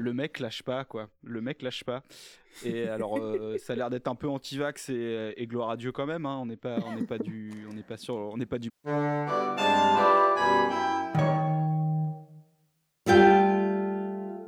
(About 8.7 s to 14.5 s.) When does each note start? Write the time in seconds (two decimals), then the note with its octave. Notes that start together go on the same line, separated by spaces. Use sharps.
8.86 D3
9.27 G3 B3 E4 F#4 D5
9.57 G2 C3 G#3 D5 F5 A5
9.95 E4 F4 G4 B4 D5
10.37 F#2 B2 G3 G#5 B5
10.70 F#2 E4 E5 G5
11.15 D#3 C#5
13.06 G3 A3 F4 G5